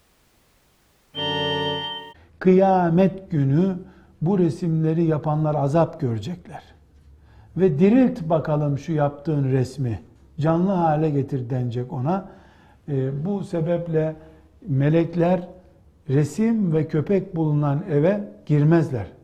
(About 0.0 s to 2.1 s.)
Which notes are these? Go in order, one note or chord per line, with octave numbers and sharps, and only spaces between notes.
F#2 D3 D4 A#5 G7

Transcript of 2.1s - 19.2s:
kıyamet günü bu resimleri yapanlar azap görecekler. Ve dirilt bakalım şu yaptığın resmi, canlı hale getir denecek ona. E, bu sebeple melekler resim ve köpek bulunan eve girmezler